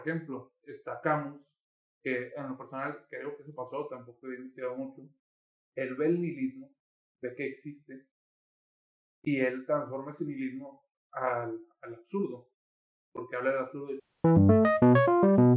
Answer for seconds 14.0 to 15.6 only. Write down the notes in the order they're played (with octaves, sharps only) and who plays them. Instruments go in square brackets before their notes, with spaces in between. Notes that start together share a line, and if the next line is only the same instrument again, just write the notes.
[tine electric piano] E3
G2
A3
D#5
B2
C#5
F4
G3
B2